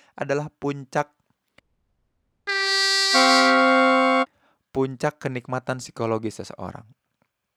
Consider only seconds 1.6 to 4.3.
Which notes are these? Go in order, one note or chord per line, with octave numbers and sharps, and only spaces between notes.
G4
C4 F5 C#6